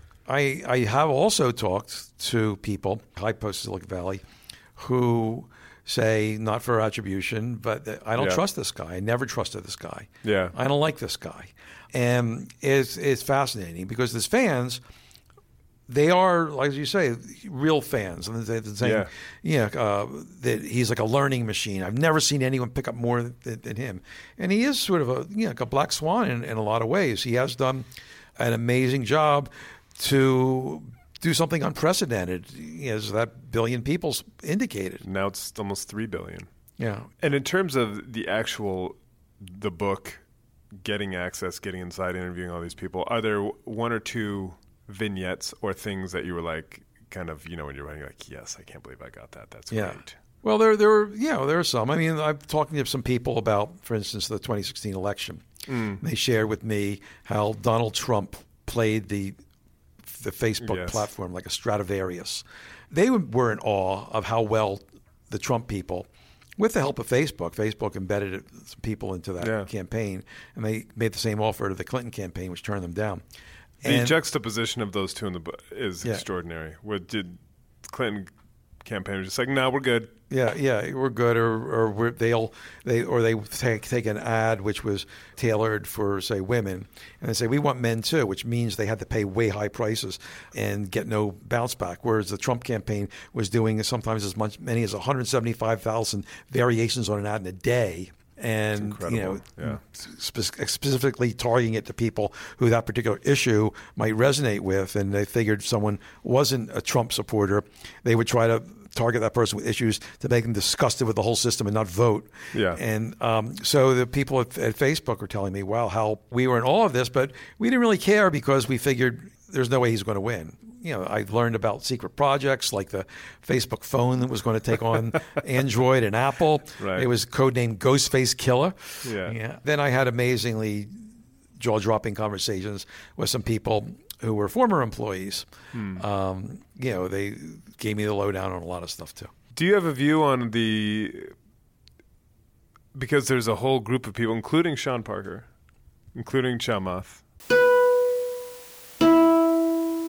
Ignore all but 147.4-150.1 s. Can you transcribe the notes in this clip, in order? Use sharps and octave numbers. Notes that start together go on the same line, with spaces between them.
B4
E4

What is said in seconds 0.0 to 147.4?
I I have also talked to people high post Silicon Valley who say not for attribution, but I don't Yeah. trust this guy. I never trusted this guy. Yeah. I don't like this guy, and it's it's fascinating because his fans. They are, like you say, real fans, and they're saying, Yeah. yeah, uh, that he's like a learning machine. I've never seen anyone pick up more than, than him, and he is sort of a you know, like a black swan in, in a lot of ways. He has done an amazing job to do something unprecedented, as that billion people's indicated. Now it's almost three billion. Yeah. And in terms of the actual the book, getting access, getting inside, interviewing all these people, are there one or two vignettes or things that you were like, kind of, you know, when you're writing, like, yes, I can't believe I got that. That's Yeah. great. Well, there, there, were, know, there are some. I mean, I'm talking to some people about, for instance, the 2016 election. Mm. They shared with me how Donald Trump played the the Facebook Yes. platform like a Stradivarius. They were- in awe of how well the Trump people, with the help of Facebook, Facebook embedded some people into that Yeah. campaign, and they made the same offer to the Clinton campaign, which turned them down. The And- juxtaposition of those two in the book is Yeah. extraordinary. What did Clinton campaign was just like, no, we're good. Yeah, yeah, we're good, or or we're, they'll they or they take take an ad which was tailored for say women, and they say we want men too, which means they had to pay way high prices and get no bounce back. Whereas the Trump campaign was doing sometimes as much many as 175,000 variations on an ad in a day. And you know, yeah. spe- specifically targeting it to people who that particular issue might resonate with, and they figured someone wasn't a Trump supporter, they would try to target that person with issues to make them disgusted with the whole system and not vote. Yeah. And um, so the people at, at Facebook were telling me, "Wow, how we were in all of this, but we didn't really care because we figured there's no way he's going to win." You know, I learned about secret projects like the Facebook phone that was going to take on Android and Apple. Right. It was codenamed Ghostface Killer. Yeah. Yeah. Then I had amazingly jaw dropping conversations with some people who were former employees. Um, you know, they gave me the lowdown on a lot of stuff too. Do you have a view on the because there's a whole group of people, including Sean Parker, including Chamath